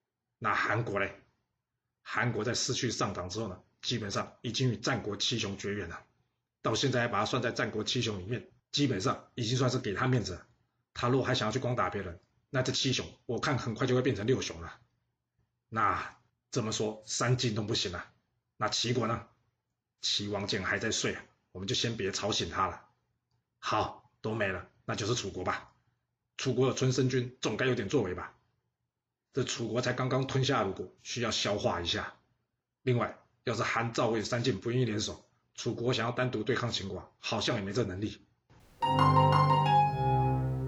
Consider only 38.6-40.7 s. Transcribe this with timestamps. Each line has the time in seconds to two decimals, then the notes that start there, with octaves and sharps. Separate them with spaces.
38.82 G1 G2 D3 G3 C4 A#5
38.99 C6
39.16 A#5
39.32 C6
39.50 A#5
39.66 G#5
39.83 C2 C3